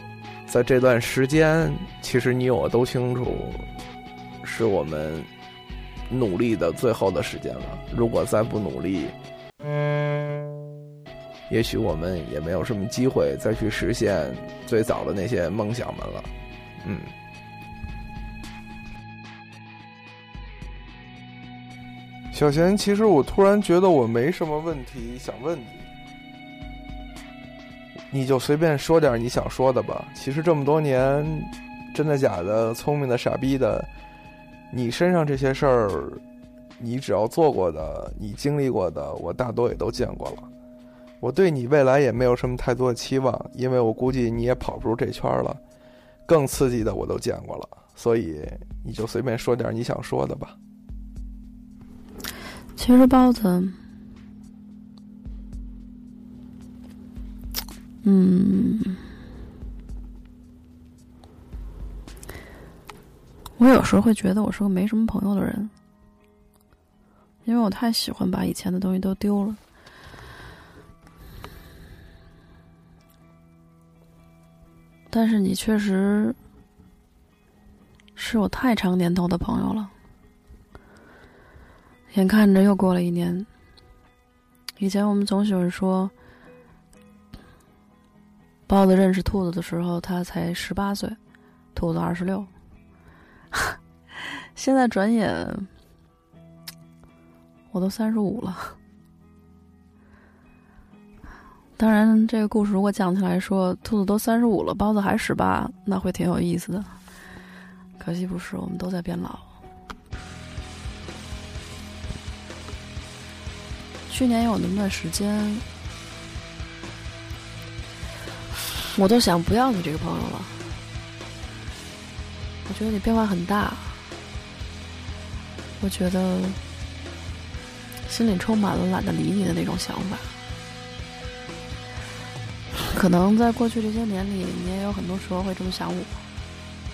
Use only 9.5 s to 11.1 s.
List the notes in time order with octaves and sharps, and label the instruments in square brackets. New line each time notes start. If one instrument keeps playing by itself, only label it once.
[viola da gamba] D3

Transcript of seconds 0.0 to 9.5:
在这段时间，其实你我都清楚，是我们努力的最后的时间了。如果再不努力，